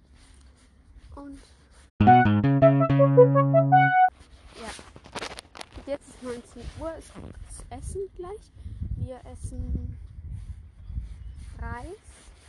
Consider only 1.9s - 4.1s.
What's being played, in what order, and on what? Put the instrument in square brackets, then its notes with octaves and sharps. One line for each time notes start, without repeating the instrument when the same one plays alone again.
[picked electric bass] G#2
[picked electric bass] B2 [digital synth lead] F#5
[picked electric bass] G#2
C#3
[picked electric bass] C#3 [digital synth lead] E5
[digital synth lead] E5
[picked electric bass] C#3
[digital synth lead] C#5
B4
C#5
E5
F#5